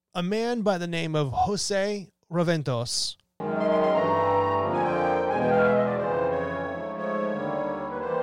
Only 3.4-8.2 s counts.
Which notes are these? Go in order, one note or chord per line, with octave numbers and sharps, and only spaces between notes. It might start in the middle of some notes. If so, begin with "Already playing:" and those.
Already playing: F#2 D#3 G#3
C6
C6
C6
G2 E3 A3 A#5
F2 D3 F3 A#3
G#5
G5
E2 B2 G#3 G#5
G5
F5
E5
D#5
D5
F2 C#3 E3 C5
C#5
G#2 F3 A3
C#5
D#2 D3 G3 A#3
B4
E3 G3 A#3 C5